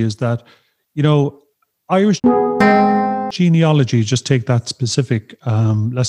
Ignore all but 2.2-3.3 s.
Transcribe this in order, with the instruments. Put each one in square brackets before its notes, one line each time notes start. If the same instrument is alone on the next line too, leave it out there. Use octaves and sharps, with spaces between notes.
[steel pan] B3 G#4
[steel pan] G#3 [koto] C4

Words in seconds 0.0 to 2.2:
is that you know Irish